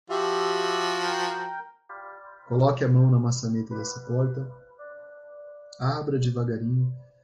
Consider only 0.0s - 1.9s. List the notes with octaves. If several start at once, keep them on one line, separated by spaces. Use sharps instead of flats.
F3 F#4 G4 E5
A#4 G5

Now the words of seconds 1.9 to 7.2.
Coloque a mão na maçaneta dessa porta, abra devagarinho.